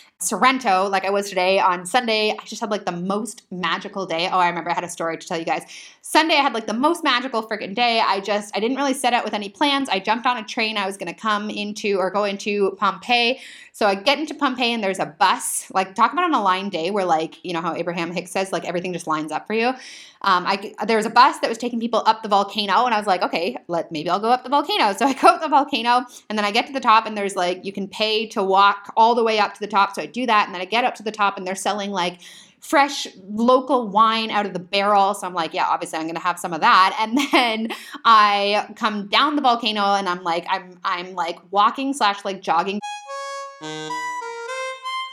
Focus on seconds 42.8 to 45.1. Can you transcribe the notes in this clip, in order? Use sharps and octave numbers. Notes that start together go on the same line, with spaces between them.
G#5
C#5
D#3
B5
A#4
C5
C6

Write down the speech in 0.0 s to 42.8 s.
Sorrento, like I was today on Sunday. I just had like the most magical day. Oh, I remember I had a story to tell you guys. Sunday, I had like the most magical freaking day. I just, I didn't really set out with any plans. I jumped on a train. I was going to come into or go into Pompeii. So I get into Pompeii and there's a bus. Like, talk about an aligned day where, like, you know how Abraham Hicks says, like, everything just lines up for you. Um, I, there was a bus that was taking people up the volcano, and I was like, okay, let maybe I'll go up the volcano. So I go up the volcano, and then I get to the top, and there's like you can pay to walk all the way up to the top. So I do that, and then I get up to the top, and they're selling like fresh local wine out of the barrel. So I'm like, yeah, obviously I'm gonna have some of that. And then I come down the volcano and I'm like, I'm I'm like walking slash like jogging